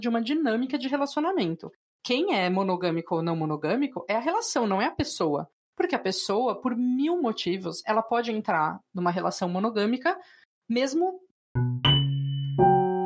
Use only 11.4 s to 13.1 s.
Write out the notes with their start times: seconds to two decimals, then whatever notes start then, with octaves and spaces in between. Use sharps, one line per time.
11.55 B2
11.85 C#3 F#7
12.58 F#3 G5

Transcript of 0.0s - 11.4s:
de uma dinâmica de relacionamento. Quem é monogâmico ou não monogâmico é a relação, não é a pessoa. Porque a pessoa, por mil motivos, ela pode entrar numa relação monogâmica mesmo